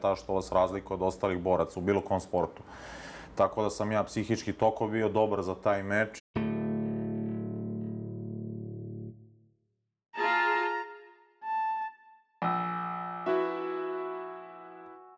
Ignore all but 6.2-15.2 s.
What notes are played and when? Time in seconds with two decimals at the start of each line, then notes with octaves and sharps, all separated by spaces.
6.35 D1 A3
10.17 F4 G#4 A5 A#5
11.44 A5
12.42 A#1 G#5 E6
13.26 E4 F#4 B4 E5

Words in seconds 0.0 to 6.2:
ta što vas razlika od ostalih boraca u bilo kom sportu. Tako da sam ja psihički toko bio dobar za taj meč